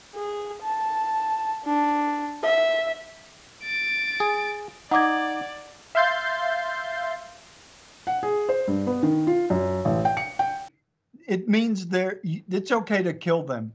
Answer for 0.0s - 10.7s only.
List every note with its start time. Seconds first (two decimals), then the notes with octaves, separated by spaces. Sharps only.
0.15 G#4
0.62 A5
1.65 D4
2.43 E5
3.63 A6 D7
4.20 G#4
4.91 D#4 D5 D#5 F#5 D6 G#6
5.95 E5 F5 C6 G6 A6 C7
8.07 F#5
8.23 G#4
8.49 C5
8.68 G2
8.87 B3
9.03 D#3
9.27 F4
9.50 F#2
9.85 A1
10.05 G5
10.17 C#7
10.39 G5